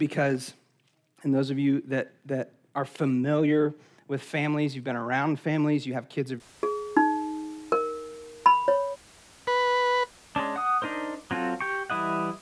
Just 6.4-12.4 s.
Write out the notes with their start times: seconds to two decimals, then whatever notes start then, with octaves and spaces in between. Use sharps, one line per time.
6.63 G#4
6.97 D#4
7.72 A#4
8.46 B5
8.68 C#5
9.47 B4
10.36 G#3 C#4 D4
10.56 F#5 D#6
10.82 D4 D#4 A#4 C5
11.31 F#3 C4 F4 A4
11.61 G4 G5 C#6
11.90 E3 G3 E4 D#5 F#5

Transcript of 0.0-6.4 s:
because, and those of you that, that are familiar with families, you've been around families, you have kids of